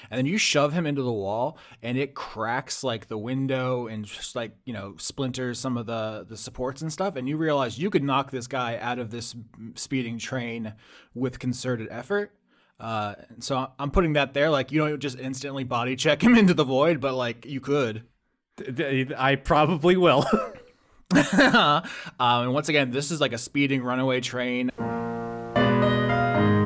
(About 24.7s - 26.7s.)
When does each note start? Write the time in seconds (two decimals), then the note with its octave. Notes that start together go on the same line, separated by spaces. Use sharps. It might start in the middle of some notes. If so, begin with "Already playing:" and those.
24.78 A#2 F3 A#3
25.56 B2 G#3 B3 D5
25.82 D#5
26.09 F5
26.34 G#2 D#3 G#3 D#5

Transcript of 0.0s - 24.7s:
And then you shove him into the wall and it cracks like the window and just like, you know, splinters some of the, the supports and stuff. And you realize you could knock this guy out of this speeding train with concerted effort. Uh, so I'm putting that there. Like, you don't just instantly body check him into the void, but like you could. I probably will. um, and once again, this is like a speeding runaway train.